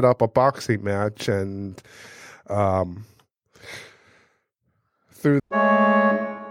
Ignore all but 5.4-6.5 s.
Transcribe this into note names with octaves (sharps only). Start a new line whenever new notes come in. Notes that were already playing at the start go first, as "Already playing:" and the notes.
G#3 A3 C#5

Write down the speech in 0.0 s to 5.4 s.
up a boxing match, and um, through